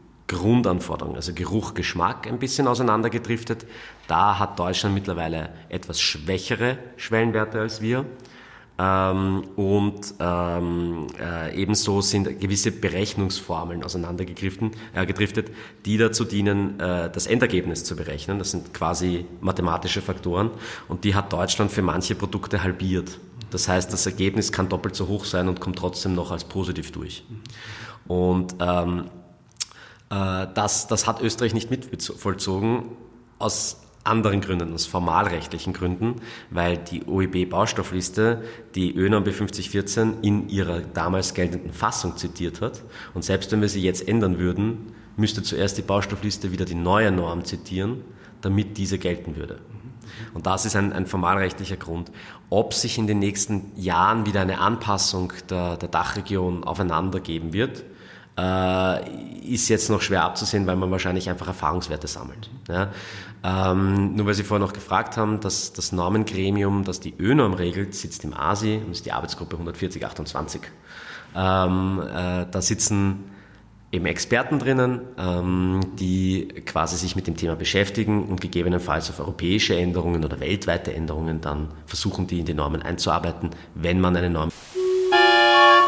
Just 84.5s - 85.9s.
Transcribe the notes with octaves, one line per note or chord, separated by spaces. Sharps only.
F#4
F4 D5 G#5
C#6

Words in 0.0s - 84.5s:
Grundanforderungen, also Geruch, Geschmack ein bisschen auseinandergedriftet. Da hat Deutschland mittlerweile etwas schwächere Schwellenwerte als wir. Ähm, und ähm, äh, ebenso sind gewisse Berechnungsformeln auseinandergedriftet, äh, die dazu dienen, äh, das Endergebnis zu berechnen. Das sind quasi mathematische Faktoren und die hat Deutschland für manche Produkte halbiert. Das heißt, das Ergebnis kann doppelt so hoch sein und kommt trotzdem noch als positiv durch. Und ähm, äh, das, das hat Österreich nicht mit vollzogen aus anderen Gründen, aus formalrechtlichen Gründen, weil die OEB-Baustoffliste die ÖNOM B5014 in ihrer damals geltenden Fassung zitiert hat. Und selbst wenn wir sie jetzt ändern würden, müsste zuerst die Baustoffliste wieder die neue Norm zitieren, damit diese gelten würde. Und das ist ein, ein formalrechtlicher Grund. Ob sich in den nächsten Jahren wieder eine Anpassung der, der Dachregion aufeinander geben wird, äh, ist jetzt noch schwer abzusehen, weil man wahrscheinlich einfach Erfahrungswerte sammelt. Ja? Ähm, nur weil Sie vorher noch gefragt haben, dass das Normengremium, das die ÖNORM regelt, sitzt im ASI und ist die Arbeitsgruppe 14028. Ähm, äh, da sitzen eben Experten drinnen, ähm, die quasi sich mit dem Thema beschäftigen und gegebenenfalls auf europäische Änderungen oder weltweite Änderungen dann versuchen, die in die Normen einzuarbeiten, wenn man eine Norm